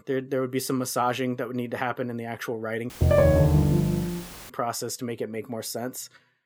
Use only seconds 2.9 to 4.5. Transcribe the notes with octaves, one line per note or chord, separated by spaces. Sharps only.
F1
D5
D#2 C#5
D3
G1
F3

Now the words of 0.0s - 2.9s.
There there would be some massaging that would need to happen in the actual writing